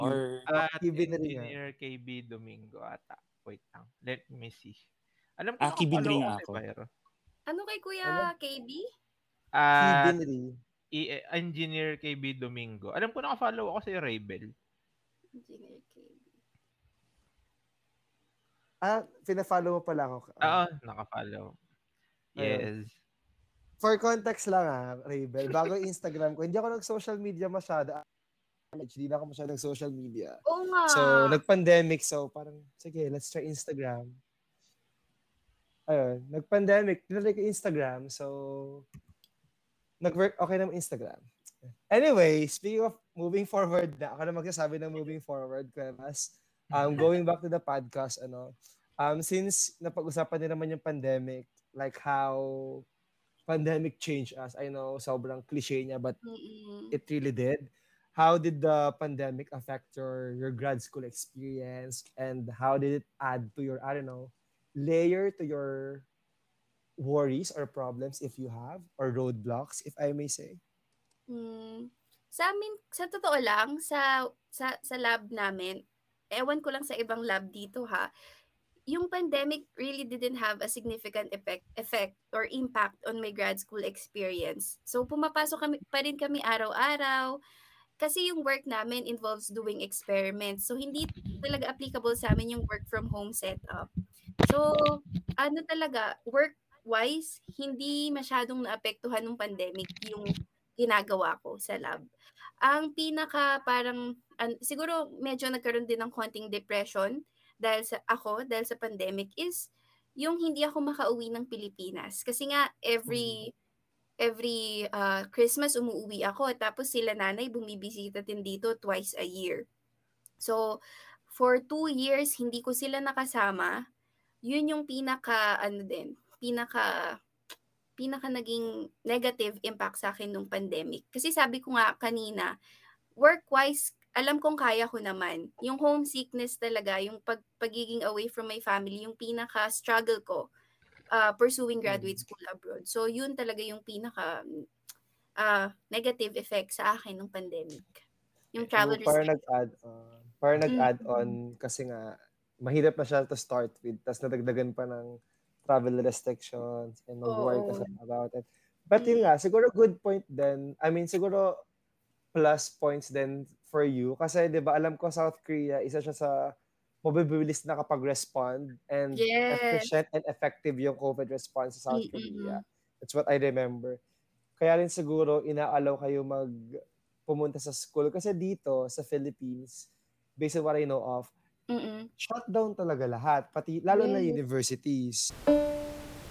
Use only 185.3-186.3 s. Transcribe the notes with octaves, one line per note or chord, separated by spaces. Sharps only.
D4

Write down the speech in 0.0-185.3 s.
Or At Kibin rin nga. Engineer KB Domingo ata. Wait lang. Let me see. Alam ko Ah, Kibin rin nga si ako. Byro. Ano kay Kuya Ano? KB? Ah, Kibinri. i- eh, Engineer KB Domingo. Alam ko naka-follow ako si Rebel. Engineer KB. Ah, pina-follow mo pala ako. Oo, naka-follow. Ayun. Yes. For context lang ah, Raybel, bago Instagram ko, hindi ako nag-social media masyado. Hindi na ako masyado nag-social media. Oo nga. So, nag-pandemic. So, parang, sige, let's try Instagram. Ayun, nag-pandemic. Tinry ko Instagram. So, nag-work okay naman Instagram. Anyway, speaking of moving forward na, ako na magsasabi ng moving forward, Kuemas. Um, going back to the podcast, ano, um, since napag-usapan din naman yung pandemic, like how pandemic changed us. I know, sobrang cliche niya, but Mm-mm. it really did. how did the pandemic affect your your grad school experience and how did it add to your I don't know layer to your worries or problems if you have or roadblocks if I may say? Hmm, sa amin, sa totoo lang, sa sa sa lab namin, ewan ko lang sa ibang lab dito ha, yung pandemic really didn't have a significant effect effect or impact on my grad school experience. So pumapasok kami pa rin kami araw-araw kasi yung work namin involves doing experiments. So hindi talaga applicable sa amin yung work from home setup. So ano talaga work wise hindi masyadong naapektuhan ng pandemic yung ginagawa ko sa lab. Ang pinaka parang an, siguro medyo nagkaroon din ng konting depression dahil sa ako dahil sa pandemic is yung hindi ako makauwi ng Pilipinas kasi nga every every uh, Christmas umuwi ako tapos sila nanay bumibisita din dito twice a year. So for two years hindi ko sila nakasama. Yun yung pinaka ano din, pinaka pinaka naging negative impact sa akin nung pandemic. Kasi sabi ko nga kanina, work-wise alam kong kaya ko naman. Yung homesickness talaga, yung pag, pagiging away from my family, yung pinaka-struggle ko uh, pursuing graduate school abroad. So, yun talaga yung pinaka uh, negative effect sa akin ng pandemic. Yung travel so, para nag-add uh, para nag-add mm-hmm. on kasi nga mahirap na siya to start with tapos nadagdagan pa ng travel restrictions and mag-worry oh. about it. But yun nga, siguro good point then. I mean, siguro plus points then for you kasi 'di ba alam ko South Korea isa siya sa mabibilis na kapag respond and yes. efficient and effective yung COVID response sa South mm-hmm. Korea. That's what I remember. Kaya rin siguro inaalaw kayo mag pumunta sa school kasi dito sa Philippines based on what I know of Mm-mm. shutdown talaga lahat pati lalo yes. na universities.